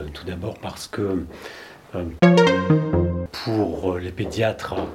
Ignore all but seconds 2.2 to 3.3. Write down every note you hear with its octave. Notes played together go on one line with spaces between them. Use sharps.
F3 C#5
A#4
F#2 C5
D#3
F2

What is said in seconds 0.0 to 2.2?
Tout d'abord parce que euh,